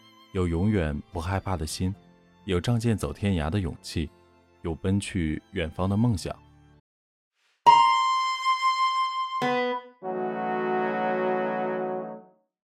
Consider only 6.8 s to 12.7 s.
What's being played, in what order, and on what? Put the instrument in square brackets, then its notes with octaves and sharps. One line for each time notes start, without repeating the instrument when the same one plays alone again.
[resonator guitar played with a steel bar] A#5 [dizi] C6
[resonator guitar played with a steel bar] B3
[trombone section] E3 F#3 A3 C#4 D#4 F#4